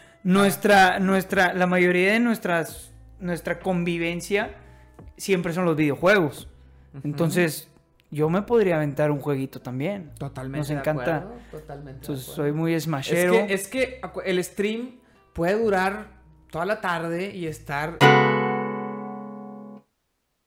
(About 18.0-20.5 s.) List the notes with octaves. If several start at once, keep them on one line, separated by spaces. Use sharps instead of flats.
C#3 G#3 B3 F#4 A4